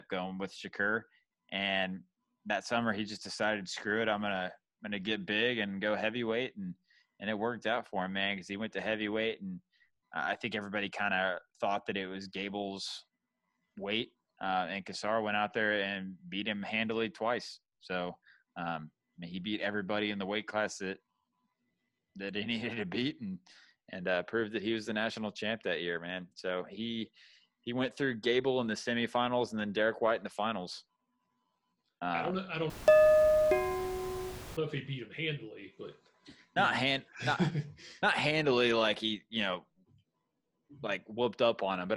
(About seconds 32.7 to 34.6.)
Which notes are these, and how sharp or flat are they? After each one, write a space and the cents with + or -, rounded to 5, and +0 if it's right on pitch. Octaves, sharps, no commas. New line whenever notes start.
D#5 -15
F#4 +0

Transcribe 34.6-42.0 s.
know if he beat him handily, but not hand, not not handily like he you know like whooped up on him but